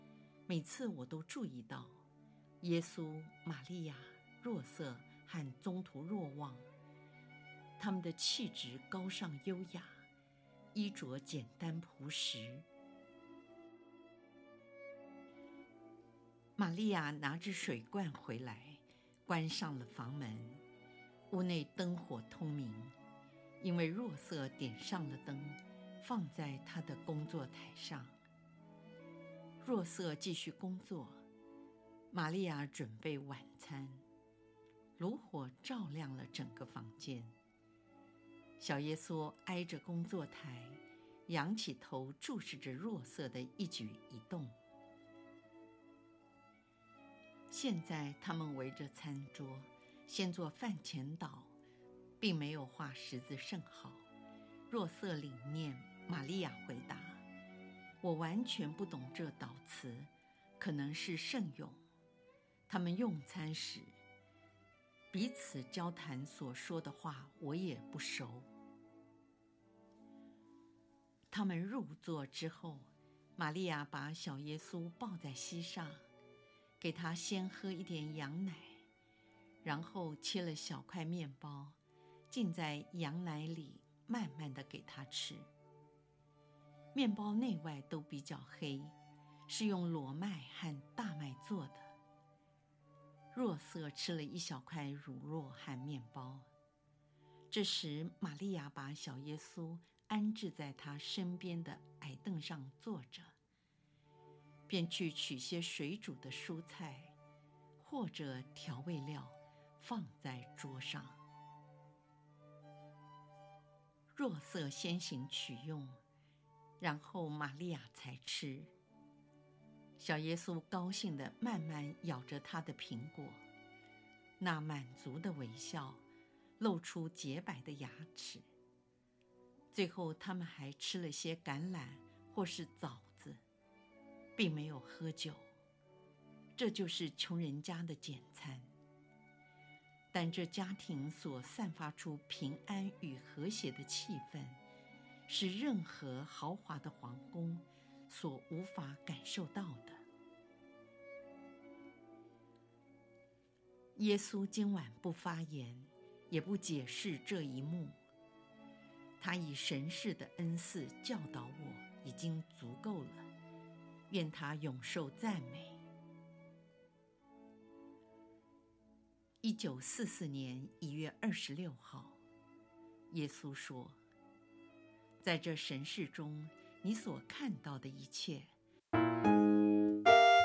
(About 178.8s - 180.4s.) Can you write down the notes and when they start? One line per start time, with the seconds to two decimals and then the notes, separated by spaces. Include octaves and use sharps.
178.93 A#2 E4
179.24 G#2 G#3 G#5
180.06 G4 A#4 E5 F5